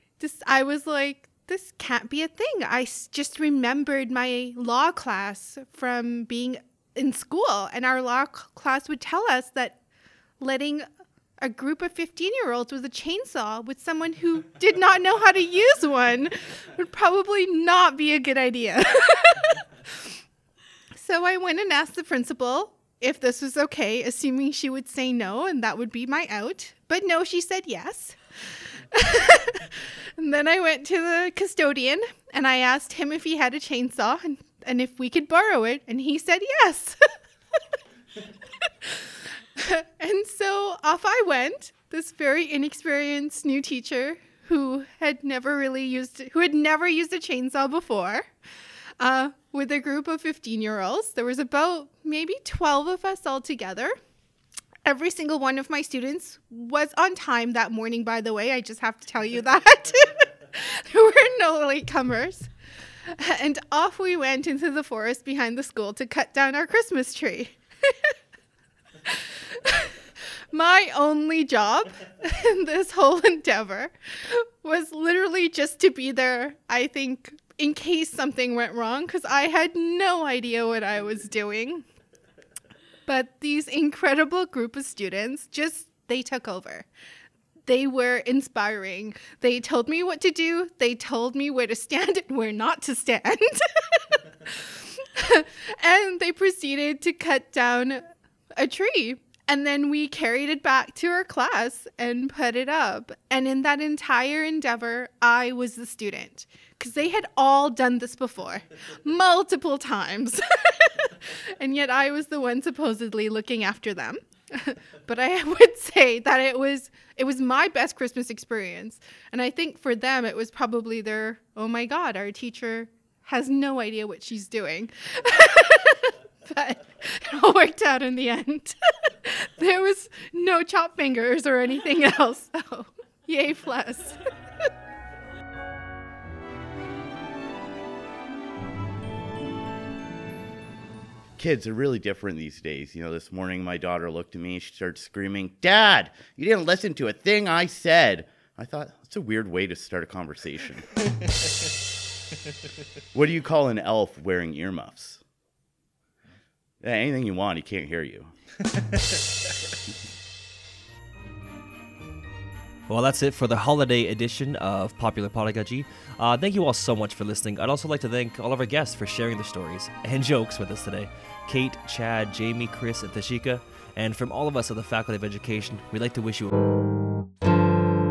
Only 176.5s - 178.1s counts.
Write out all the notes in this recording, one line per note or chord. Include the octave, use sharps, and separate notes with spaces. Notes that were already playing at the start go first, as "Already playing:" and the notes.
Already playing: G#2 D#3 G3 A4 B4
G2 D3 F3